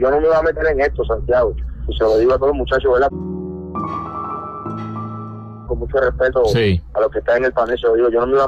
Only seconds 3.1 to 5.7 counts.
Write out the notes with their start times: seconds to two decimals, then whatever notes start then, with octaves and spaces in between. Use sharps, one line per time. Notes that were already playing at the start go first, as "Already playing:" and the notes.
Already playing: E2 D3 F#3
3.75 G#2 E3 D6
3.83 C#6
3.93 D6
4.06 E6
4.15 D6
4.24 E6
4.30 D6
4.36 E6
4.65 A2 E3 E6
4.96 D6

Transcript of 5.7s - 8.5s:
Con mucho respeto Sí. a los que están en el panel, se lo digo, yo no me voy a